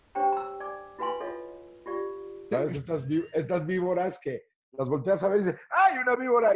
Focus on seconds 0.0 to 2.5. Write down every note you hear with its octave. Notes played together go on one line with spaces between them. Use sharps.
D4 G4 C5 C#5 G5 A#5
A#5 E6
D5 G#5 D6
E4 F#4 B4 F5 G#5 C6
F4 A4 C#5 D#5 F5
F4 G4 D5 F5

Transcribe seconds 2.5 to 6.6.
¿Sabes? Estas, ví- estas víboras que las volteas a ver y dices, ¡ay, una víbora!